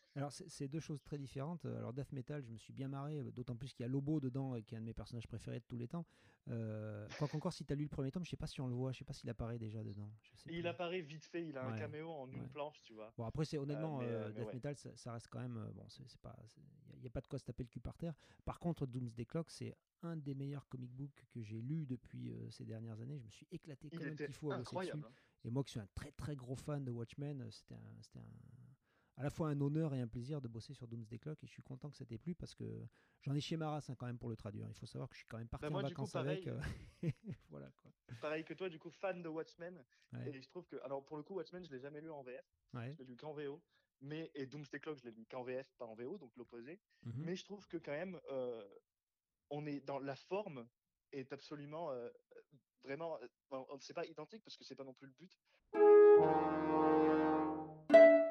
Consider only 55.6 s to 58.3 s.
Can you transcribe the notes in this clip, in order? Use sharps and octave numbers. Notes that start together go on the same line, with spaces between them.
E4 G#4
F2 D#3
D4 E5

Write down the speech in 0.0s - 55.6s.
Alors c'est deux choses très différentes. Alors Death Metal, je me suis bien marré, d'autant plus qu'il y a Lobo dedans, qui est un de mes personnages préférés de tous les temps. Euh, quoi qu'encore, si tu as lu le premier tome, je sais pas si on le voit, je sais pas s'il apparaît déjà dedans. il apparaît vite fait, il a un caméo en une planche, tu vois. Bon après c'est honnêtement, euh, Death Metal, ça, reste quand même, bon, c'est pas, il n'y a, pas de quoi se taper le cul par terre. Par contre, Doomsday Clock, c'est un des meilleurs comic books que j'ai lu depuis ces dernières années. Je me suis éclaté comme il faut à bosser dessus. Hein. Et moi qui suis un très très gros fan de Watchmen, euh, c'était un, un, à la fois un honneur et un plaisir de bosser sur Doomsday Clock et je suis content que ça t'ait plu parce que j'en ai chez Maras hein, quand même pour le traduire. Il faut savoir que je suis quand même parti bah, en vacances avec. Euh, voilà, quoi. Pareil que toi, du coup, fan de Watchmen. Et je trouve que, alors pour le coup, Watchmen, je l'ai jamais lu en VF. Je l'ai lu qu'en VO. Mais, et Doomsday Clock, je l'ai lu qu'en VF, pas en VO, donc l'opposé. Mhm. Mais je trouve que quand même, euh, on est dans la forme est absolument vraiment, c'est pas identique parce que c'est pas non plus le but,